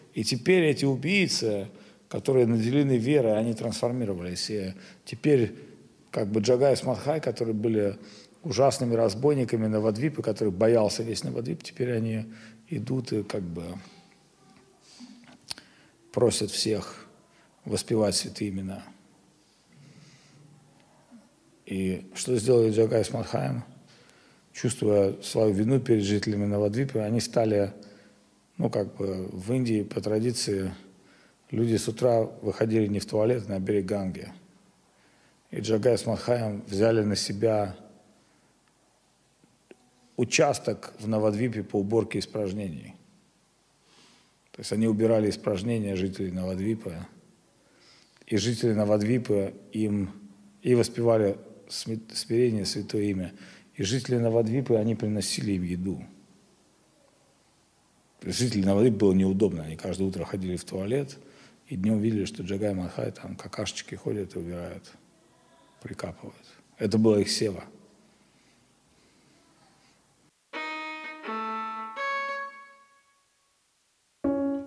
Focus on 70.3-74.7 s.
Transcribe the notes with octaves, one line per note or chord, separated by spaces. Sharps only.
D#4
A3
C#5
C#4